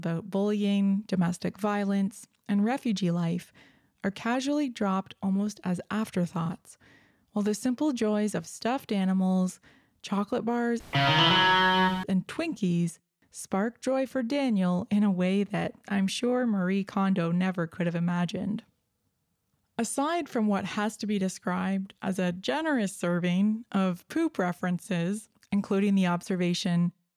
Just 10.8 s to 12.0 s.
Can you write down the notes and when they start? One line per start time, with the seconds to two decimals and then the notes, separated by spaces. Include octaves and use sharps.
10.95 C#3
11.07 D#3
11.18 E3
11.31 F#3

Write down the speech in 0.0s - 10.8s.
about bullying, domestic violence, and refugee life are casually dropped almost as afterthoughts while the simple joys of stuffed animals, chocolate bars,